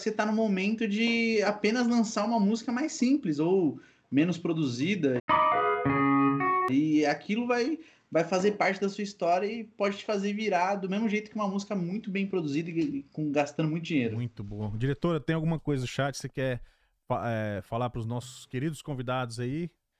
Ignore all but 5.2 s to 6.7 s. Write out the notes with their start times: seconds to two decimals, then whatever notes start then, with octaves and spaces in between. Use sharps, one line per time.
5.29 D#4 B5 D6
5.52 G#4 B4 F5
5.85 C#3 G#4
6.40 F#4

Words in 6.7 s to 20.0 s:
e aquilo vai vai fazer parte da sua história e pode te fazer virar do mesmo jeito que uma música muito bem produzida e com gastando muito dinheiro. Muito bom. Diretora, tem alguma coisa no chat que você quer é, falar para os nossos queridos convidados aí?